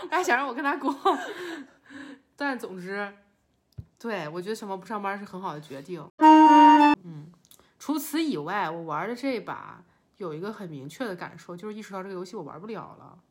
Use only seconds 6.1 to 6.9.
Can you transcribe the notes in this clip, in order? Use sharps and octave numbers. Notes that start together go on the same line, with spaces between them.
D#4 A#5
D4
A5